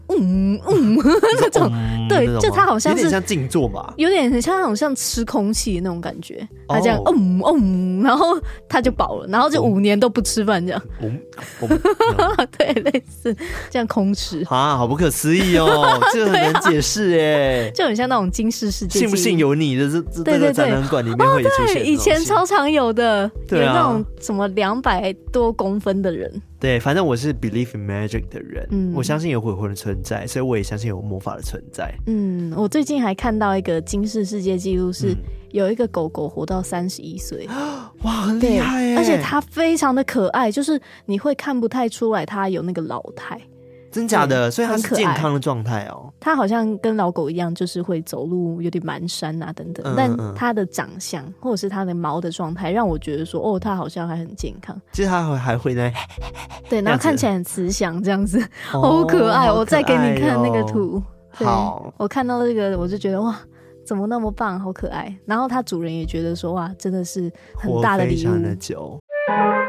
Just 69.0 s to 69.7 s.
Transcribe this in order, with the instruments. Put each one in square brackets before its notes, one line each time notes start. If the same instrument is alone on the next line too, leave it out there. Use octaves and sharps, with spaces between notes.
[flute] D5
[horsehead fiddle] G#3 [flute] B4
[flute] G#4
C5